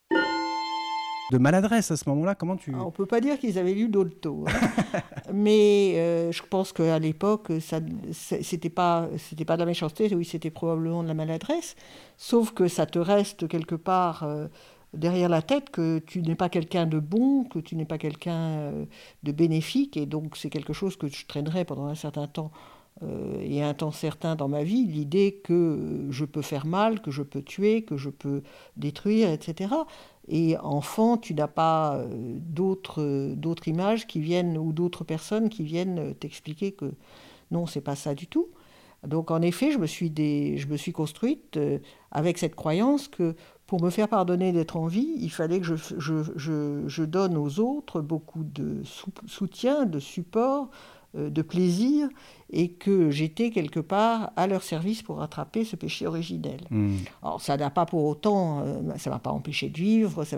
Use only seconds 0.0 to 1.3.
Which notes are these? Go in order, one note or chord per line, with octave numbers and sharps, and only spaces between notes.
E4 C5 A5 C6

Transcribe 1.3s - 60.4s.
de maladresse à ce moment-là. Comment tu Alors, on peut pas dire qu'ils avaient lu Dolto, hein. mais euh, je pense qu'à l'époque, ça, c'était pas, c'était pas de la méchanceté, oui, c'était probablement de la maladresse. Sauf que ça te reste quelque part euh, derrière la tête que tu n'es pas quelqu'un de bon, que tu n'es pas quelqu'un euh, de bénéfique, et donc c'est quelque chose que je traînerai pendant un certain temps. euh, et un temps certain dans ma vie, l'idée que je peux faire mal, que je peux tuer, que je peux détruire, etc. Et enfant, tu n'as pas euh, d'autres images qui viennent ou d'autres personnes qui viennent t'expliquer que non, c'est pas ça du tout. Donc en effet, je me suis, construite euh, avec cette croyance que pour me faire pardonner d'être en vie, il fallait que je, donne aux autres beaucoup de sou- soutien, de support, de plaisir, et que j'étais quelque part à leur service pour rattraper ce péché originel. Hum, Alors ça n'a pas pour autant, euh, ça m'a pas empêché de vivre, ça